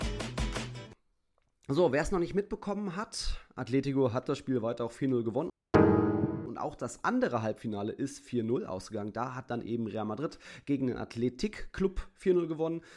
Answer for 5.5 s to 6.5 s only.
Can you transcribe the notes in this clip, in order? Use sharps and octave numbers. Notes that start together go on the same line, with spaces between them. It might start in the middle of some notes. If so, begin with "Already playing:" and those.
F#2 A2 D#3 G3 G#3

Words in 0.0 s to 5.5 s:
So, wer es noch nicht mitbekommen hat, Atletico hat das Spiel weiter auch 4-0 gewonnen